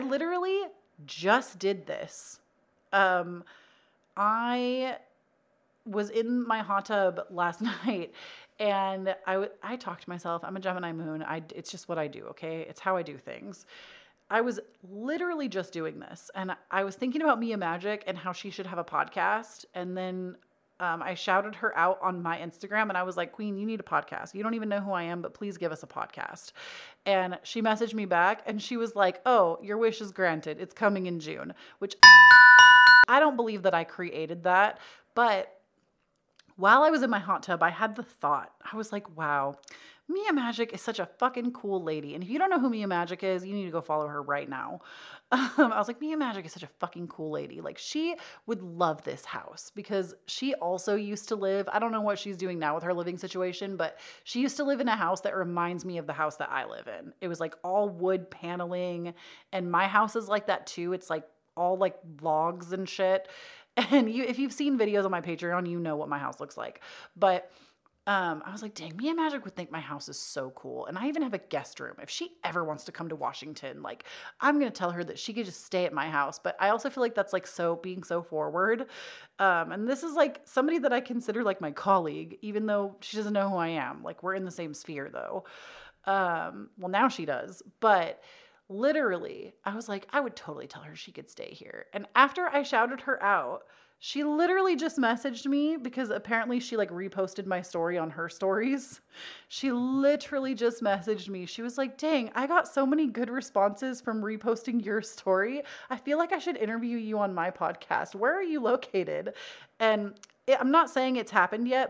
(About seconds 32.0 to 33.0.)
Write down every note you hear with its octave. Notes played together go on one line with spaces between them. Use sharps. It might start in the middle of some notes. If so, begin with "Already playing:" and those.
B5 A6
F#6
B5
F#6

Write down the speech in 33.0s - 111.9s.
I don't believe that I created that. But while I was in my hot tub, I had the thought, I was like, wow, Mia Magick is such a fucking cool lady. And if you don't know who Mia Magick is, you need to go follow her right now. Um, I was like, Mia Magick is such a fucking cool lady. Like, she would love this house because she also used to live, I don't know what she's doing now with her living situation, but she used to live in a house that reminds me of the house that I live in. It was like all wood paneling. And my house is like that too. It's like all like logs and shit. And you, if you've seen videos on my Patreon, you know what my house looks like. But um, I was like, dang, Mia Magick would think my house is so cool. And I even have a guest room. If she ever wants to come to Washington, like, I'm going to tell her that she could just stay at my house. But I also feel like that's like so being so forward. Um, and this is like somebody that I consider like my colleague, even though she doesn't know who I am. Like, we're in the same sphere though. Um, well, now she does. But literally, I was like, I would totally tell her she could stay here. And after I shouted her out, she literally just messaged me because apparently she like reposted my story on her stories. She literally just messaged me. She was like, "Dang, I got so many good responses from reposting your story. I feel like I should interview you on my podcast. Where are you located?" And it, I'm not saying it's happened yet,